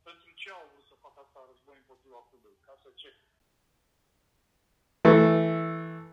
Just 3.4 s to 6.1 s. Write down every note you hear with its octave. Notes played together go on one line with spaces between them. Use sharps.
E3 A3